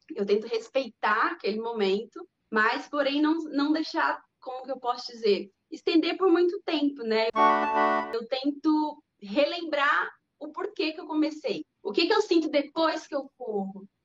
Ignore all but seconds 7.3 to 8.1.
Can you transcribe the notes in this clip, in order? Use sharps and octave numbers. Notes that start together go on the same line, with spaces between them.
A3 D4 F#4 C#6
B5
A5
A3 D4 F#4 B5